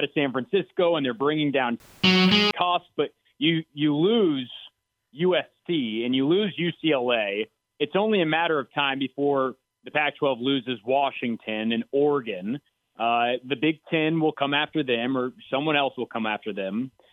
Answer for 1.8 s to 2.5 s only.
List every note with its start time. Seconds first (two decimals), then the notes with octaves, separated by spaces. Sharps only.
2.04 F#3
2.32 G#3